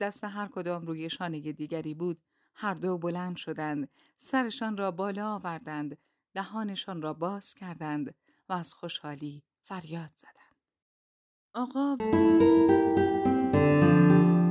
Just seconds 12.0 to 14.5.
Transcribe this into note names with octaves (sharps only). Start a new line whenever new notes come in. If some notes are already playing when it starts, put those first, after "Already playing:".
Already playing: A3
E4
A#4
G4
G4
C4
D3
F3
G4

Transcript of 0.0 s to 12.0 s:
دست هر کدام روی شانه دیگری بود هر دو بلند شدند سرشان را بالا آوردند دهانشان را باز کردند و از خوشحالی فریاد زدند آقا